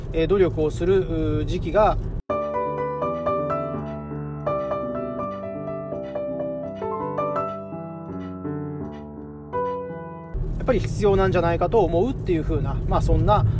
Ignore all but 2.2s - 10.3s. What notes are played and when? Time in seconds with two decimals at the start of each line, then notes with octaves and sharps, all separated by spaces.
2.29 D2 D5 D6
2.54 B4 B5
2.66 D3
2.77 B4 B5
3.02 E2 D5 D6
3.26 D5 D6
3.38 D3
3.50 E5 E6
3.74 D2
4.10 D3
4.46 C2 D5 D6
4.71 D5 D6
4.83 B2
4.95 E5 E6
5.18 G2 D5 D6
5.43 E5
5.55 D3
5.67 E5
5.92 C2 D5
6.15 D5
6.27 C3 E3
6.39 D5
6.63 G2 E5
6.82 A4 A5
6.91 C6
6.99 D3 B4 B5
7.18 D5 D6
7.35 G2 E5 E6
7.72 E3
8.08 F#2
8.44 D3
8.80 D2
9.17 D3
9.53 F#2 B4 B5
9.89 E3